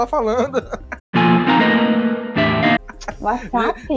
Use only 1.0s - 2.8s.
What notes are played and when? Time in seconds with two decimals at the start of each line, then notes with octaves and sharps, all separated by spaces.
1.14 B2 F3 A#3 F4 A4 G#5
1.47 C4 D#4 A#4 F5 A5 A#5
1.59 A3 A#3 A#4 B4 D#5
2.36 E2 A2 D4 G4 E5
2.63 A#3 B3 C#4 D#4 D#5 F5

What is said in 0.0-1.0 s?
tá falando.